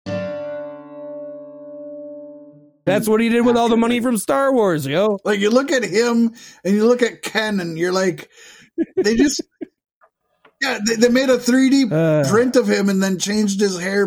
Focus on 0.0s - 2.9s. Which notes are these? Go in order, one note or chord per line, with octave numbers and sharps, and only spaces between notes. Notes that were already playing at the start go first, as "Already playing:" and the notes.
D3 C#4 D4